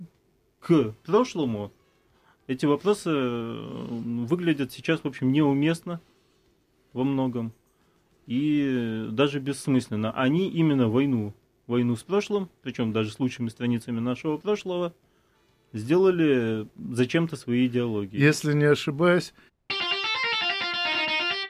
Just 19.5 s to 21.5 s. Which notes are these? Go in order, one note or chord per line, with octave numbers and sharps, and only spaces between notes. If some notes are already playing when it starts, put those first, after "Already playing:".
G4
F4
G4
A4
C5
A#4
A4
F4
G4
F4
F4
D#4
F4
D#4
D#4
F4
G4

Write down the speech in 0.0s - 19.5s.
к прошлому эти вопросы э, выглядят сейчас, в общем, неуместно во многом и даже бессмысленно. Они именно войну, войну с прошлым, причем даже с лучшими страницами нашего прошлого, сделали зачем-то свои идеологии. Если не ошибаюсь,